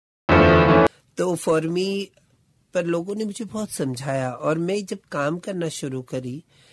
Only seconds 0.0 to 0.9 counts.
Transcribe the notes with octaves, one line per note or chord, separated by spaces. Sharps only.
E2 D3 F3 A3
E3 A3 C#4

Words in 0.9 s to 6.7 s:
तो फॉर मी पर लोगों ने मुझे बहुत समझाया और मैं जब काम करना शुरू करी